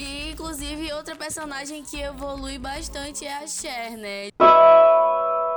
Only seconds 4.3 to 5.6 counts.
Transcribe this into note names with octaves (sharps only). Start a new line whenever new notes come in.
B4 C#5 E5